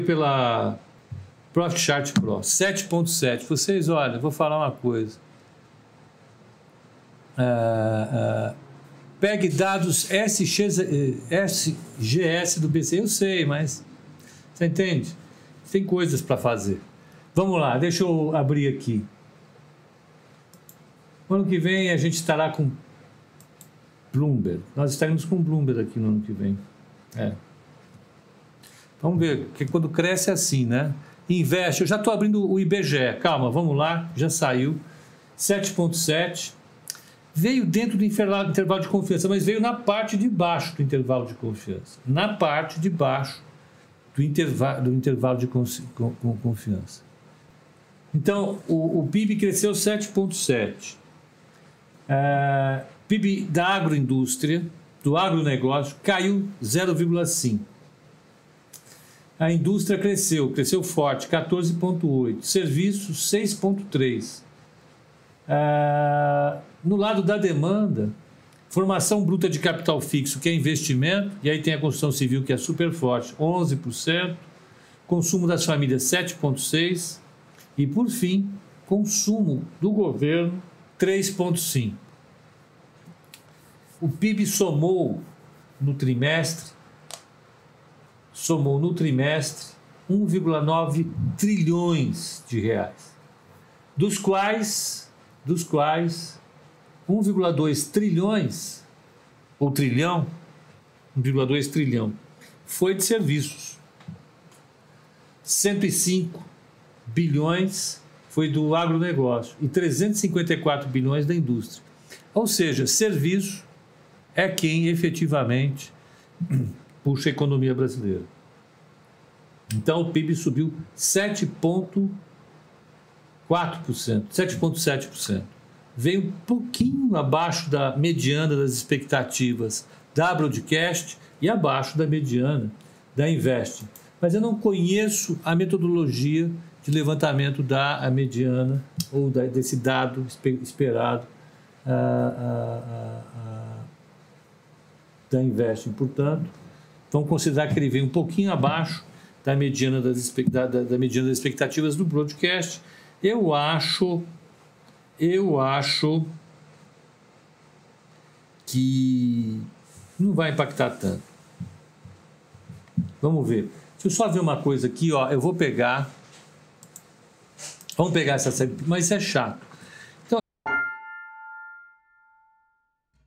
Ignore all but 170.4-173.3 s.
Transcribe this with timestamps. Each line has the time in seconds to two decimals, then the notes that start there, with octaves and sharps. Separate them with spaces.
170.66 A5 F6 C7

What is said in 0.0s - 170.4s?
pela Profit Chart Pro. 7,7. Vocês, olha, vou falar uma coisa. Uh, uh, pegue dados SGS, SGS do BC. Eu sei, mas. Você entende? Tem coisas para fazer. Vamos lá, deixa eu abrir aqui. No ano que vem a gente estará com Bloomberg. Nós estaremos com Bloomberg aqui no ano que vem. É. Vamos ver, porque quando cresce é assim, né? Investe, eu já estou abrindo o IBGE. Calma, vamos lá, já saiu. 7,7. Veio dentro do intervalo de confiança, mas veio na parte de baixo do intervalo de confiança. Na parte de baixo do, intervalo, do intervalo de confiança. Então, o, o PIB cresceu 7,7. Uh, PIB da agroindústria, do agronegócio, caiu 0,5. A indústria cresceu, cresceu forte, 14,8. Serviços, 6,3. Uh, no lado da demanda, formação bruta de capital fixo, que é investimento, e aí tem a construção civil, que é super forte, 11%. Consumo das famílias, 7,6%. E, por fim, consumo do governo, 3,5%. O PIB somou no trimestre, somou no trimestre 1,9 trilhões de reais, dos quais, dos quais 1,2 trilhões ou trilhão, 1,2 trilhão foi de serviços. 105 bilhões foi do agronegócio e 354 bilhões da indústria. Ou seja, serviço é quem efetivamente puxa a economia brasileira. Então o PIB subiu 7,4%, 7,7%. Veio um pouquinho abaixo da mediana das expectativas da Broadcast e abaixo da mediana da Invest. Mas eu não conheço a metodologia de levantamento da mediana ou desse dado esperado ah, ah, ah, da Investing. Portanto, vamos considerar que ele vem um pouquinho abaixo da mediana das, da, da mediana das expectativas do broadcast. Eu acho, eu acho que não vai impactar tanto. Vamos ver. Deixa eu só ver uma coisa aqui, ó. Eu vou pegar Vamos pegar essa série, mas isso é chato. Então,